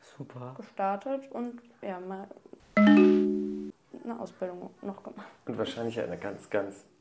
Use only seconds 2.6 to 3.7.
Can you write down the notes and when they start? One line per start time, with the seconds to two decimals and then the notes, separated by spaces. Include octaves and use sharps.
2.77 G#3
2.87 D4
2.97 F#4